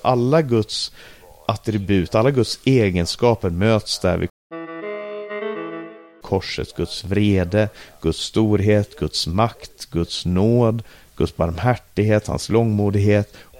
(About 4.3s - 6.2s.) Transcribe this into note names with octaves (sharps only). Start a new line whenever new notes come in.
E3
E3
G#3
G#3
A3
E3
E3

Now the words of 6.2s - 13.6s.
korset. Guds vrede, Guds storhet, Guds makt, Guds nåd, Guds barmhärtighet, hans långmodighet,